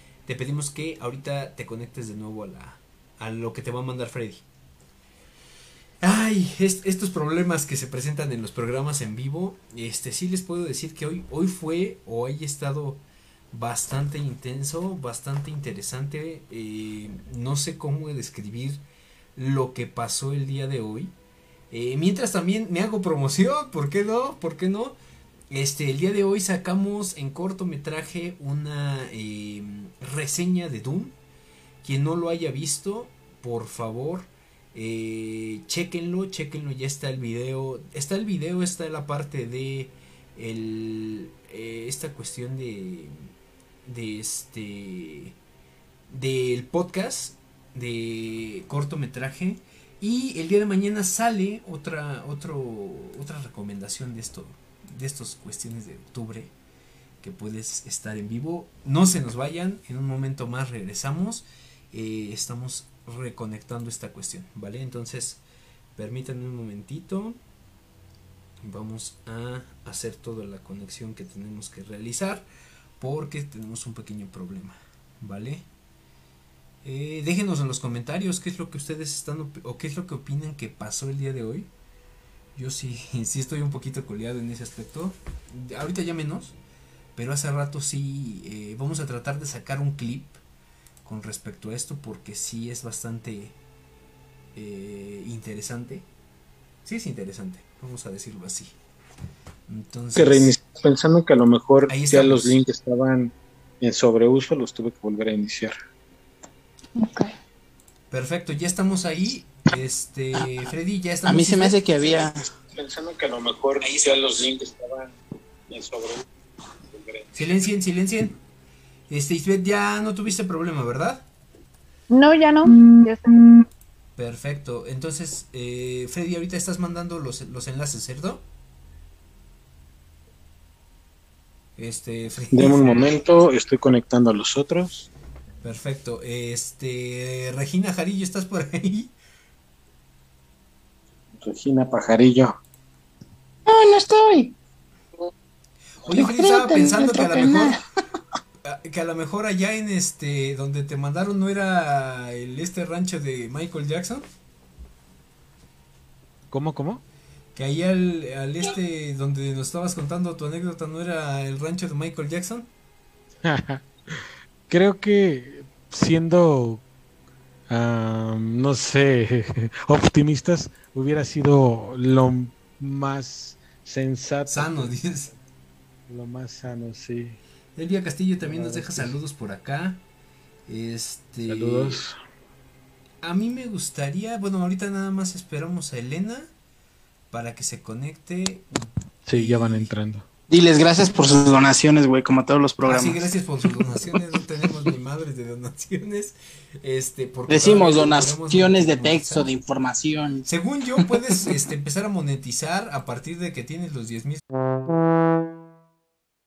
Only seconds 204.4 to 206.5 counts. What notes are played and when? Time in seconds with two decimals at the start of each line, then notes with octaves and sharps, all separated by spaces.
204.51 C3
204.88 E3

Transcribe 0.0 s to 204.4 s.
Te pedimos que ahorita te conectes de nuevo a, la, lo que te va a mandar Freddy. Ay, est- estos problemas que se presentan en los programas en vivo, este sí les puedo decir que hoy, fue o haya estado bastante intenso, bastante interesante. eh, no sé cómo describir lo que pasó el día de hoy. Eh, mientras también me hago promoción, ¿por qué no? ¿Por qué no? Este, el día de hoy sacamos en cortometraje una eh, reseña de Doom. Quien no lo haya visto, por favor, eh, chequenlo, chequenlo, ya está el video. Está el video, está la parte de el, eh, esta cuestión de, de este, del podcast de cortometraje. Y el día de mañana sale otra, otro, otra recomendación de esto, de estas cuestiones de octubre que puedes estar en vivo. No se nos vayan, en un momento más regresamos. Eh, estamos reconectando esta cuestión, ¿vale? Entonces, permítanme un momentito. Vamos a hacer toda la conexión que tenemos que realizar porque tenemos un pequeño problema, ¿vale? Eh, déjenos en los comentarios qué es lo que ustedes están o qué es lo que opinan que pasó el día de hoy. Yo sí, sí estoy un poquito coleado en ese aspecto. Ahorita ya menos, pero hace rato sí eh, vamos a tratar de sacar un clip con respecto a esto porque sí es bastante eh, interesante. Sí es interesante, vamos a decirlo así. Entonces, Que pensando que a lo mejor ya los links estaban en sobreuso, los tuve que volver a iniciar. Perfecto, ya estamos ahí. Este, Freddy, ya A estamos. mí se me hace que había. Pensando que a lo mejor ya los links estaban en sobreuso. Silencien, silencien. Este, Isbeth, ya no tuviste problema, ¿verdad? No, ya no. Ya está. Perfecto. Entonces, eh, Freddy, ahorita estás mandando los, los enlaces, ¿cierto? Este, Freddy. Deme un momento, estoy conectando a los otros. Perfecto. Este, Regina Jarillo, ¿estás por ahí? Regina Pajarillo. No, no estoy. Oye, Freddy, estaba pensando que a lo mejor que a lo mejor allá en este donde te mandaron no era el este rancho de Michael Jackson, ¿Cómo, cómo? que ahí al, al este donde nos estabas contando tu anécdota no era el rancho de Michael Jackson. Creo que siendo, no sé, optimistas, hubiera sido lo más sensato. Sano, dices. Lo más sano, sí. Elvia Castillo también nos deja saludos por acá. Este Saludos. A mí me gustaría, bueno, ahorita nada más esperamos a Elena para que se conecte. Sí, ya van entrando. Diles gracias por sus donaciones, güey, como a todos los programas. Así, gracias por sus donaciones. No tenemos ni madres de donaciones. Este, porque Decimos donaciones de texto, de información. Según yo, puedes este, empezar a monetizar a partir de que tienes los 10 mil